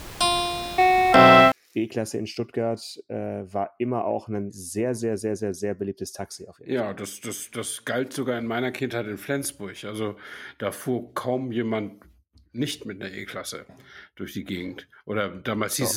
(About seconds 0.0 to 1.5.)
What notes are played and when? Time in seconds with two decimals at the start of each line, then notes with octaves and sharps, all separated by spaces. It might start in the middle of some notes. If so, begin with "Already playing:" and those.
0.21 F4
0.78 F#4
1.14 B1 C4 E5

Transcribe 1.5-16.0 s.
E-Klasse in Stuttgart äh, war immer auch ein sehr, sehr, sehr, sehr, sehr beliebtes Taxi auf jeden Fall. Ja, das, das, das galt sogar in meiner Kindheit in Flensburg. Also da fuhr kaum jemand nicht mit einer E-Klasse durch die Gegend. Oder damals hieß so.